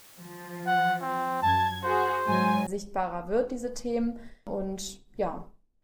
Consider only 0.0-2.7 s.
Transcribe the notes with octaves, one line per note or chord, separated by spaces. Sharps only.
F3
F#5
C4
F#2 A5 G#6
F#4 G#4 C5
G#2 F#3 G#5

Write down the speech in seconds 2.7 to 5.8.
sichtbarer wird, diese Themen. Und ja.